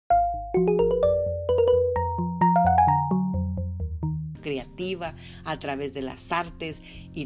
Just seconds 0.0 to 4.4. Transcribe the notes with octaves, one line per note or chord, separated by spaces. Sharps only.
G#1 F5
G#1
F3 F#4
G#4
G#1 A#4
B4
F2 D5
F2
F2 B4
A#4
B4
F2
F2 A#5
F3
F3 A#5
F5
F2 F#5
G#5
D3 A#5
F#3
F2
F2
D#2
D#3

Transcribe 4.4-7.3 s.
creativa a través de las artes y